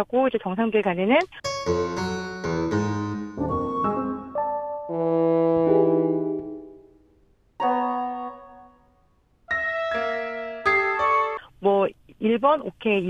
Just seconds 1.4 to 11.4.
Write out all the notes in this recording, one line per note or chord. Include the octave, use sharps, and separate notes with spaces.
C#5
F2
F#3
E2
G#2
D#1 D4
F2 A#3 C#6
G#3 G#5 E6
C4
D5 A5
E3
D#4 G4 G#4
B3 C#5 A#5
E5 A#6
A#3 G#6
G4 A4 D#6 G#6 C7
D5 C#6